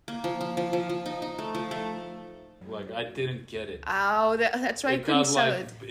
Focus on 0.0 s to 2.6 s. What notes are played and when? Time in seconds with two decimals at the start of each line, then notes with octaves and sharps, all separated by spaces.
0.08 A#3
0.24 F3
0.41 F3
0.57 F3
0.73 F3
0.89 F3
1.06 D#4
1.22 D#4
1.39 A3
1.55 F3
1.71 A3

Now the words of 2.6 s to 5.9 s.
Like I didn't get it. oh, that, that's why I couldn't got sell like it.